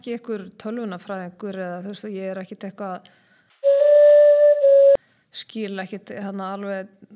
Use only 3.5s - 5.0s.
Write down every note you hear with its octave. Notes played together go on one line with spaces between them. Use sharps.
C#5
D5
C#5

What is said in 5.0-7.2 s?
skil ekkit hérna alveg